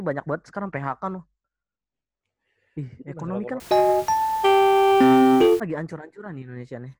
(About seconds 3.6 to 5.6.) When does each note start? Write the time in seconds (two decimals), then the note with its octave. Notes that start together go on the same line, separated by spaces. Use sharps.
3.71 F#4 D#5 G#5
4.08 A5
4.45 G4
5.01 C4
5.40 F4 A4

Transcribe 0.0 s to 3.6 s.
banyak banget sekarang PHK loh Ih, ekonomi kan